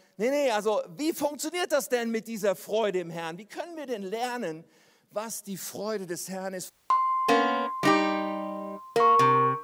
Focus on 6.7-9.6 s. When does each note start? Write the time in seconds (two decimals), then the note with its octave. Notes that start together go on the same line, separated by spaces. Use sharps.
6.90 C6
7.28 A#3 B3 C#4
7.83 G3 D#4 G4
8.96 A#3 A#4 C#6
9.19 C3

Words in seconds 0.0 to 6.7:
Nee, nee, also wie funktioniert das denn mit dieser Freude im Herrn? Wie können wir denn lernen, was die Freude des Herrn ist?